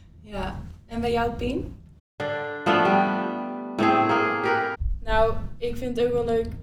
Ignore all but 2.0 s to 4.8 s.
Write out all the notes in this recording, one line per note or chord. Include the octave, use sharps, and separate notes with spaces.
D3 D4
F3 A3 B3 D4
G3
A2 A3 C4 G#4
A#3 G#4
G4 A#4 B4